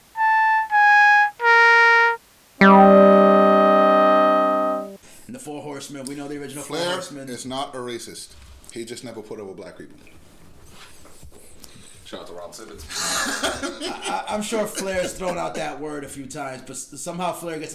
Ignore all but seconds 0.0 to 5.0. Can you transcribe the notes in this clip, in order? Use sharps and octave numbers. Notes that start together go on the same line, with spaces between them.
A5
G#5
A#4
G3 C4 D4 D#5